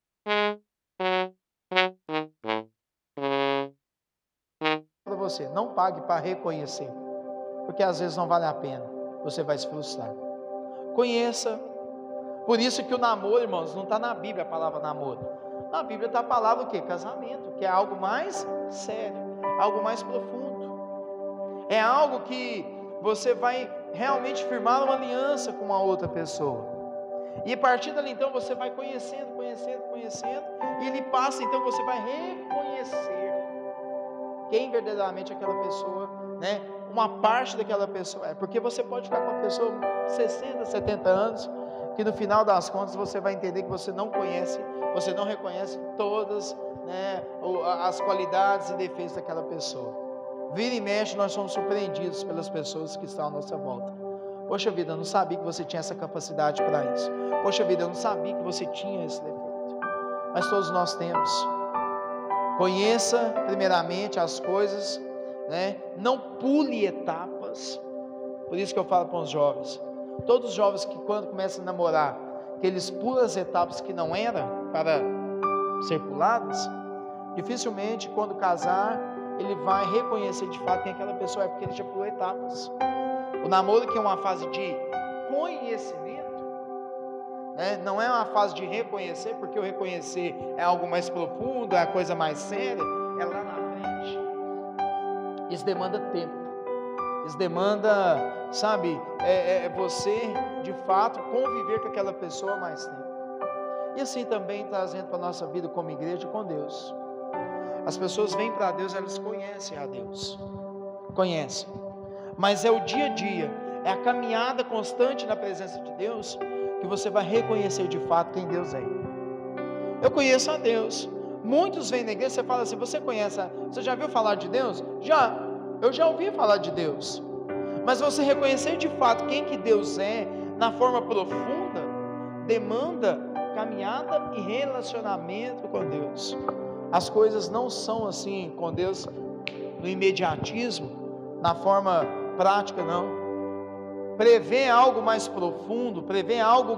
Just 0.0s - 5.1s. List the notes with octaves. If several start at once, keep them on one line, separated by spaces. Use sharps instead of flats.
G#3
F#3
F#3
D#3
A2
C#3
D#3